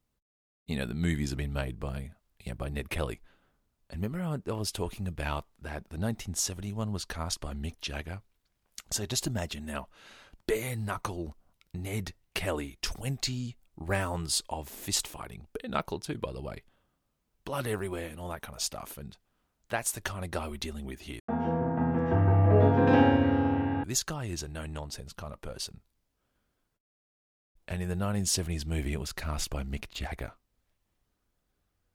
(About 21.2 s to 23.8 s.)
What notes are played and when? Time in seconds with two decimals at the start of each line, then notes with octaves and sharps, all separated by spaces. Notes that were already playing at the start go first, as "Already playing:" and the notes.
21.28 E2 A#3
21.45 E3
21.61 C3
21.77 E2
21.94 E3
22.11 G2
22.28 G2
22.44 E3
22.50 G#3
22.60 C#3 A#3
22.76 E3 C4
22.87 C4
22.93 E2 C#4